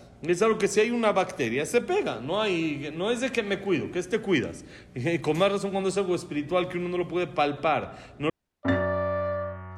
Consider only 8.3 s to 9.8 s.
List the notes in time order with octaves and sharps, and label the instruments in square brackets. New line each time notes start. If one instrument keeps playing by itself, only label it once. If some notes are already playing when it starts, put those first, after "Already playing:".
[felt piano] F#2 A6 [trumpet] D5